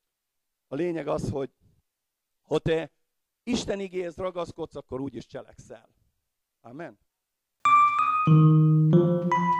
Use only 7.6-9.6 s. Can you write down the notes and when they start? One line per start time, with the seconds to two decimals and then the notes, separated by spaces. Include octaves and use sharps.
7.65 D6
7.99 D#6
8.27 D#3
8.93 F3
9.32 B5